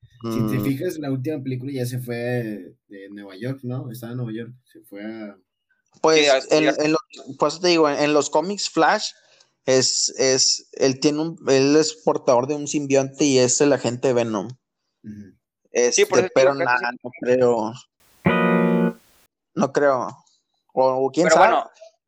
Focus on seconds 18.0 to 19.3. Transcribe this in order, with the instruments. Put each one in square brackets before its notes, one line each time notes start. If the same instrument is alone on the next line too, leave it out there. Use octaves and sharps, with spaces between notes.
[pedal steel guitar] F3 F#3 A#3 B4 D#5